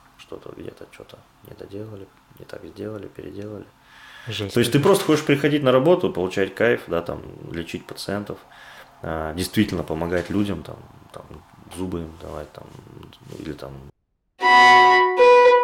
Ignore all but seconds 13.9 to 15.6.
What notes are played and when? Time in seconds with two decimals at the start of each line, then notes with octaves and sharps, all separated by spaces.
14.42 F#4 B5
15.19 B4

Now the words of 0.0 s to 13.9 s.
Что-то где-то что-то не доделали, не так сделали, переделали. Жесть. То есть ты просто хочешь приходить на работу, получать кайф, да, там, лечить пациентов, а, действительно помогать людям, там, там, зубы им давать, там, или там